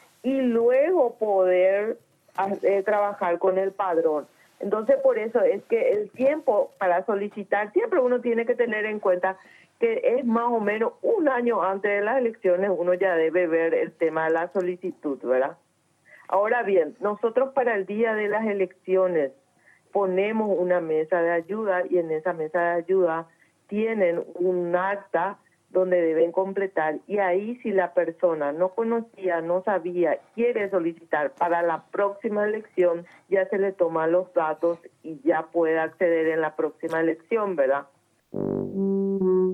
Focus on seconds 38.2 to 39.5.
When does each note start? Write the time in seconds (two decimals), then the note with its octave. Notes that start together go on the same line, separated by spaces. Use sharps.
38.33 G1
38.74 G3
39.20 F#3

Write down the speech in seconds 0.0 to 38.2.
y luego poder eh, trabajar con el padrón. Entonces, por eso es que el tiempo para solicitar, siempre uno tiene que tener en cuenta que es más o menos un año antes de las elecciones, uno ya debe ver el tema de la solicitud, ¿verdad? Ahora bien, nosotros para el día de las elecciones ponemos una mesa de ayuda y en esa mesa de ayuda tienen un acta donde deben completar y ahí si la persona no conocía, no sabía, quiere solicitar para la próxima elección, ya se le toma los datos y ya puede acceder en la próxima elección, ¿verdad?